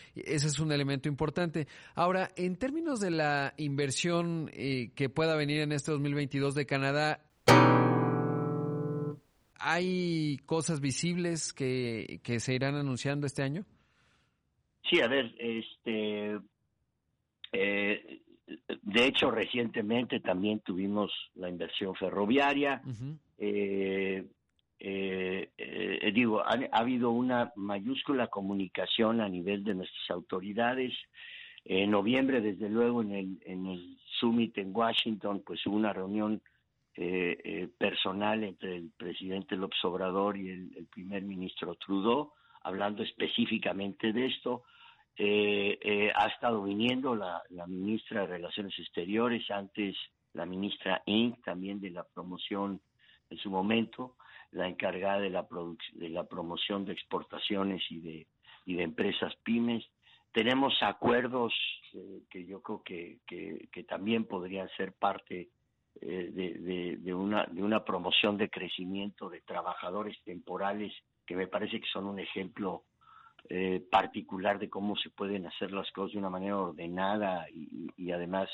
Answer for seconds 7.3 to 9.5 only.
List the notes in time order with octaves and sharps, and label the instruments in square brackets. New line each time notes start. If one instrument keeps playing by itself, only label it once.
[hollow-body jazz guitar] B2 D3 E3 C#4 D#4 G4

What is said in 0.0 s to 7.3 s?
ese es un elemento importante. Ahora, en términos de la inversión eh, que pueda venir en este 2022 de Canadá,